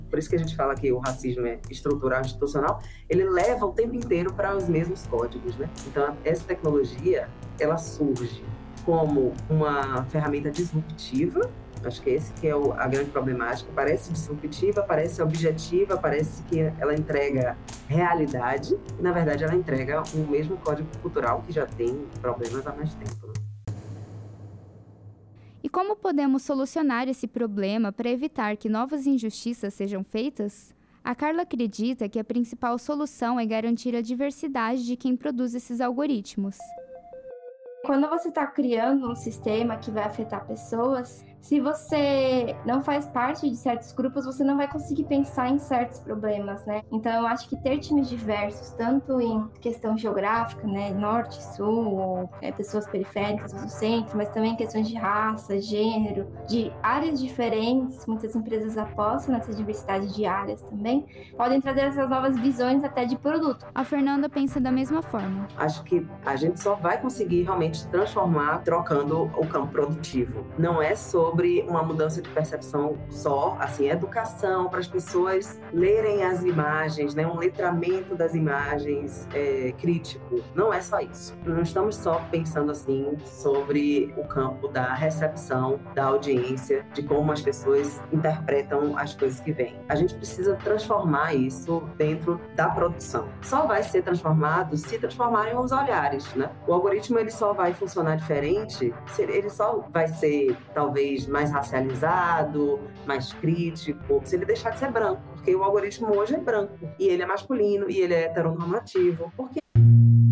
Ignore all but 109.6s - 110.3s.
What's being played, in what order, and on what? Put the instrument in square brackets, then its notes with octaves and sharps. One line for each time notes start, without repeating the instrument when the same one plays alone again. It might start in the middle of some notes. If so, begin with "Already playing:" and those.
[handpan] A#2